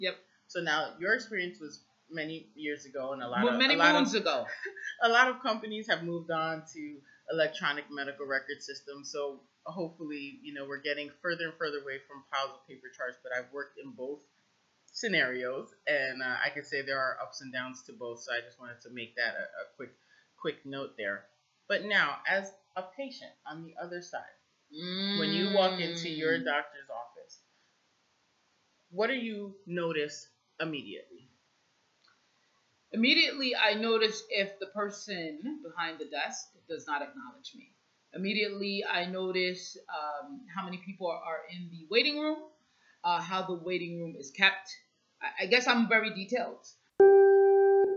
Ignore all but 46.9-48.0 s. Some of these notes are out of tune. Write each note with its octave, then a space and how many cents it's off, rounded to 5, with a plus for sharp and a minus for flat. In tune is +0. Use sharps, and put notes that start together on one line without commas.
G4 +5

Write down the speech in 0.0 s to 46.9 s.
Yep. So now your experience was many years ago, and a lot Well, of many a lot moons ago. a lot of companies have moved on to electronic medical record systems. So hopefully, you know, we're getting further and further away from piles of paper charts. But I've worked in both scenarios, and uh, I can say there are ups and downs to both. So I just wanted to make that a, a quick quick note there. But now, as a patient on the other side, when you walk into your Mm. doctor's office, what do you notice immediately? Immediately, I notice if the person behind the desk does not acknowledge me. Immediately, I notice um, how many people are, in the waiting room, uh, how the waiting room is kept. I, I guess I'm very detailed,